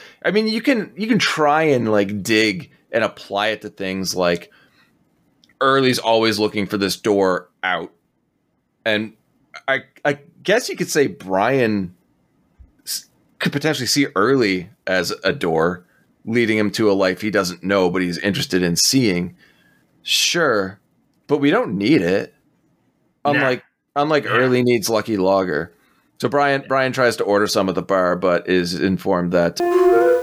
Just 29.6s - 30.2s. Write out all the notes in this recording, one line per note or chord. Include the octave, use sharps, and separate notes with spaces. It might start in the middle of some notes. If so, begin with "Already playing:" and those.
Already playing: F4
F#4
A#4
B4